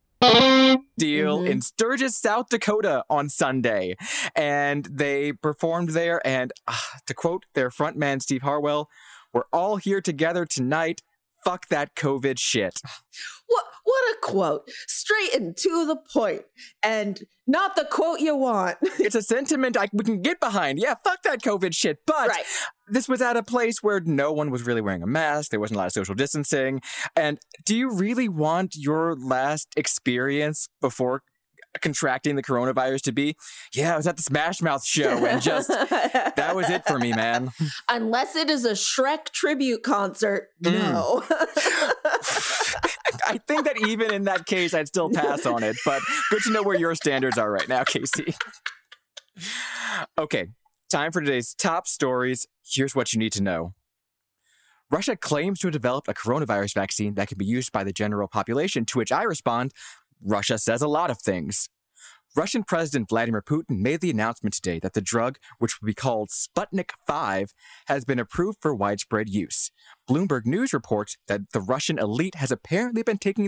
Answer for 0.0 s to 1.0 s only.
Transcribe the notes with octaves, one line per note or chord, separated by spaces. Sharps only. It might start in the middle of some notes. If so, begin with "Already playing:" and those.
B3
A3
A#3
C4